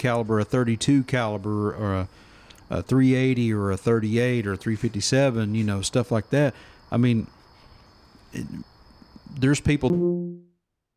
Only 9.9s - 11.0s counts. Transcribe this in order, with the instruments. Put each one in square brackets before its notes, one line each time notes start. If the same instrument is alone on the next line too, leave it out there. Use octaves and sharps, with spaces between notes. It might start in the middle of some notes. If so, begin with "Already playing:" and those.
Already playing: [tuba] F3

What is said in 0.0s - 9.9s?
caliber, a 32 caliber, or a, a 380 or a 38 or 357, you know, stuff like that. I mean, it, there's people